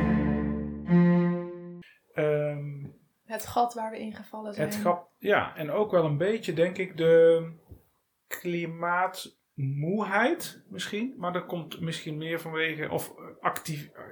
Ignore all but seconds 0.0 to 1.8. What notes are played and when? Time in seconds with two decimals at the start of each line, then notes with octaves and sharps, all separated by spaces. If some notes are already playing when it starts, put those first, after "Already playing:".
Already playing: D2 D3 F3
0.89 F3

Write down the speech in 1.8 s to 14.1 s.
ehm, Het gat waar we ingevallen zijn. het grap, ja, en ook wel een beetje, denk ik, de klimaatmoeheid misschien. Maar dat komt misschien meer vanwege, of actief,